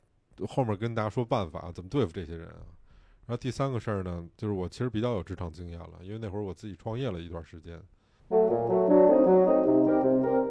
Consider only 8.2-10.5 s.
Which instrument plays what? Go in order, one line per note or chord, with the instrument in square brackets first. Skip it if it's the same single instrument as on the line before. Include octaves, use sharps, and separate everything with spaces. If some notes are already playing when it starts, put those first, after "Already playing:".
[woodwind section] F#3 A3
A#2
F#3 A3
[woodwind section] F#3 [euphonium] D4
[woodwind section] A3 C4 D#4
F#3
A3 C4 D#4
[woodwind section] C3 [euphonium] D#4
[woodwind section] G3 C4 G4 A#4
C3
G3 C4 G4 A#4